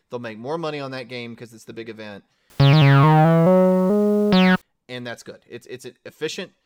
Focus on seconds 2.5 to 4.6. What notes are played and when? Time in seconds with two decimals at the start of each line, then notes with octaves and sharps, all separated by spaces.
2.60 C#3
2.73 D#3
2.82 C#3
3.03 D#3
3.25 E3
3.46 F#3
3.90 G#3
4.32 F#3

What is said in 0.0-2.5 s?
They'll make more money on that game because it's the big event,